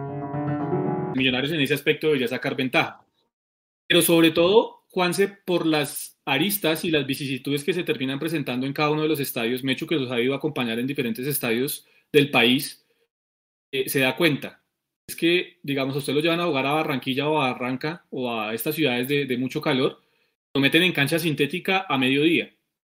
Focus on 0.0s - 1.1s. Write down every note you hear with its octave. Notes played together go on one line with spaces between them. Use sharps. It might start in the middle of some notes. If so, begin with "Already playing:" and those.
Already playing: C#3
D3
C#3
D3
D3
C#3 E3
D3 F#3
E3 G#3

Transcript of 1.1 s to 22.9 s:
Millonarios en ese aspecto debería sacar ventaja. Pero sobre todo, Juanse, por las aristas y las vicisitudes que se terminan presentando en cada uno de los estadios, Mecho, que los ha ido a acompañar en diferentes estadios del país, eh, se da cuenta es que, digamos, a usted lo llevan a jugar a Barranquilla o a Barranca o a estas ciudades de, mucho calor, lo meten en cancha sintética a mediodía.